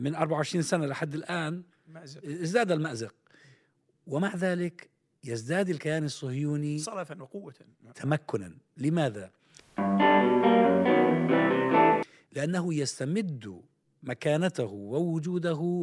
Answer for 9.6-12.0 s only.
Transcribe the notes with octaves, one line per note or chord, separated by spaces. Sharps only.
G2
D3 G3 B3 D4
B2
G3 A#3
F#2
D#3 F#3 B3
E2
C3 E3 G3
C3
E3 A3 D4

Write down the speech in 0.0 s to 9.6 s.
من 24 سنة لحد الآن مأزق. ازداد المأزق. ومع ذلك يزداد الكيان الصهيوني صلفا وقوة. تمكنا. لماذا؟